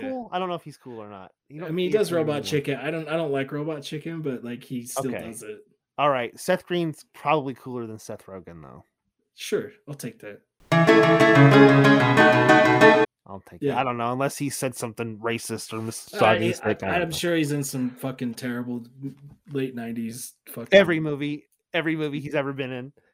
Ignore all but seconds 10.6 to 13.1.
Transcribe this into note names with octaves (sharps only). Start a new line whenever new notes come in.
E3
A3 E4 A4
E3
A3 E4 A4
C#3
G#3 C#4 G#4
C#3
G#3 C#4 G#4
B2
A3 D#4 F#4
B2
A3 D#4 F#4
B2
A3 D#4 A4